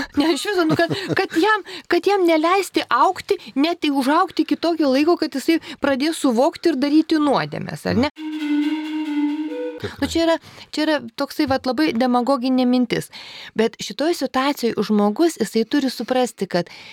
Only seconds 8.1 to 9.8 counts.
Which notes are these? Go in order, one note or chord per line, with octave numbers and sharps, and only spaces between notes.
D#4
D#4
D4
D#4
D#4
D4
D#4
B4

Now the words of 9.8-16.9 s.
Na. Nu, čia, yra, čia yra toksai vat, labai demagoginė mintis. Bet šitoje situacijoje žmogus, jisai turi suprasti, kad